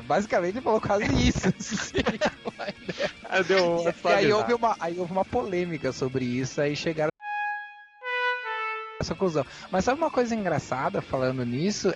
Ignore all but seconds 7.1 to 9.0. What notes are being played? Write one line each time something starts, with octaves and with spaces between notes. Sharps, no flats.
G#5
B4
A4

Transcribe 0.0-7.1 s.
Basicamente ele falou quase isso. Assim, deu e, e aí, houve uma, aí houve uma polêmica sobre isso, aí chegaram a